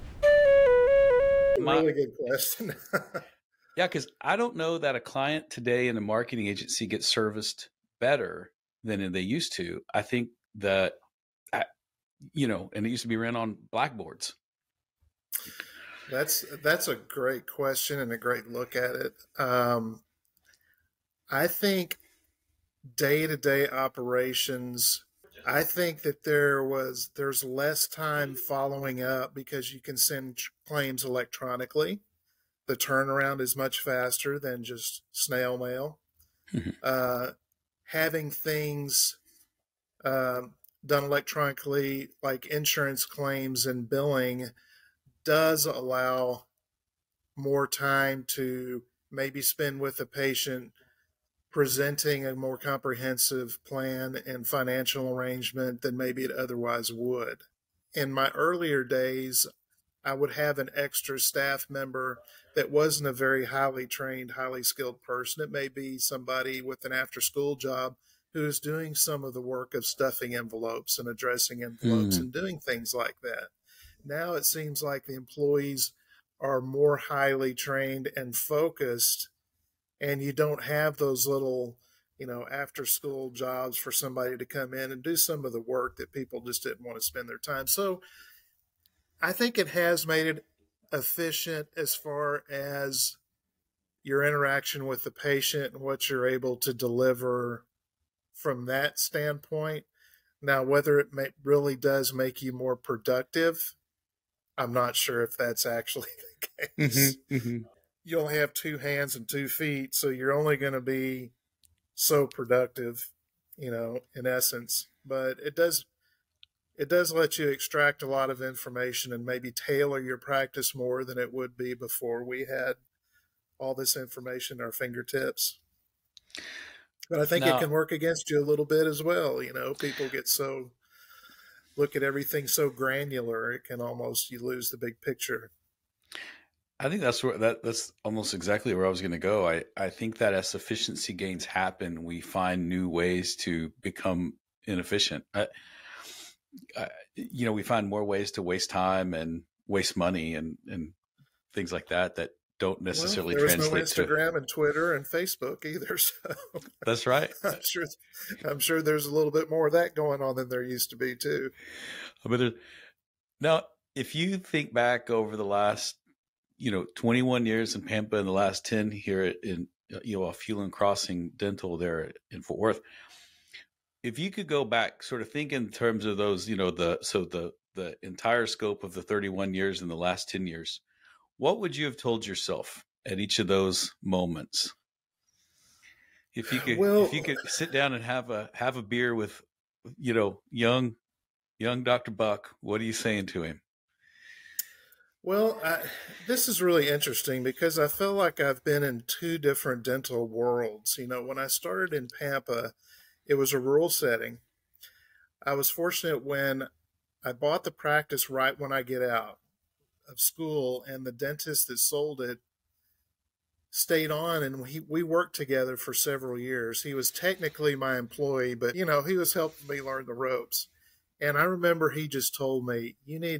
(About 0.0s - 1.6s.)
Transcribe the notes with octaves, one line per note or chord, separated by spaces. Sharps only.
D5
C#5
B4
C#5
B4
C#5